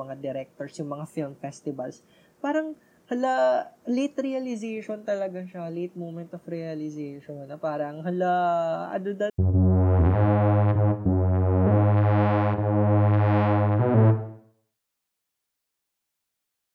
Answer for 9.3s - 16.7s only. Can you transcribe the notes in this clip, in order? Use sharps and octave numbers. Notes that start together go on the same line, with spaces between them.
F#2
F#2
E2
F#2
G#2
G#2
F#2
G#2
G#2
B2
A2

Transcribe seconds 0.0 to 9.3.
mga directors, yung mga film festivals. Parang, hala, late realization talaga siya, late moment of realization, na parang, hala, ano na